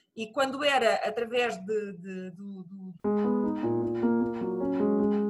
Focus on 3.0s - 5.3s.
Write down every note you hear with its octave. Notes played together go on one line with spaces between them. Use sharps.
G#3
B3
D#4
A#2
A#2
A#3
A#3
F#3
C#4
G#3
G#3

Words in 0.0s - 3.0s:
e quando era através de, de, de,